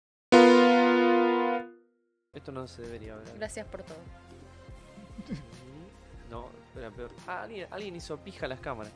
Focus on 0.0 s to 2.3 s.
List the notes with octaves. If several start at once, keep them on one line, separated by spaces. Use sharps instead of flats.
B3 F4 A#4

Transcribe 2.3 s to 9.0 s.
Esto no se debería ver. Gracias por todo. No, era peor. Ah, alguien, alguien hizo pija a las cámaras.